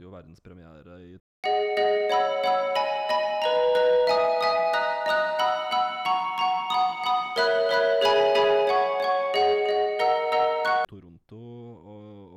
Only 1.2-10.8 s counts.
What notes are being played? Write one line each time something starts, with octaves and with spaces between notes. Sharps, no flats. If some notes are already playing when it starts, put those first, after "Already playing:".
G#4 D#5 F#5
G#4 D#5 F#5
C#5 F#5 B5 E6
C#5 F#5 B5 E6
D#5 G#5 B5
D#5 G#5 B5
B4 D#5 A#5
B4 D#5 A#5
E5 G#5 D#6
E5 G#5 D#6
D#5 A#5 D#6 F#6
D#5 A#5 D#6 F#6
F#5 B5 E6
F#5 B5 E6
F#5 A#5 C#6
F#5 A#5 C#6
F#5 B5 D#6
F#5 B5 D#6
A#4 C#5 E5 B5 F#6
A#4 C#5 E5 B5 F#6
G#4 C#5 E5 G#5 B5
G#4 C#5 E5 G#5 B5
C#5 F#5 C#6
C#5 F#5 C#6
G#4 D#5 F#5
G#4 D#5 F#5
A#4 D#5 F#5 A#5 E6
A#4 D#5 F#5 A#5 E6
F#5 C#6 F#6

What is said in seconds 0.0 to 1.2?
jo verdenspremiere i